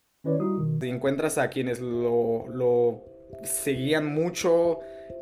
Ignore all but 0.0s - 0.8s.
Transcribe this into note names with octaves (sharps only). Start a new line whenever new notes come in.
D#3 C#4 E4 B4 C#5 D5
G3 D#4 E4 F#4 D#6
B2 D#3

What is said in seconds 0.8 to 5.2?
Encuentras a quienes lo, lo seguían mucho,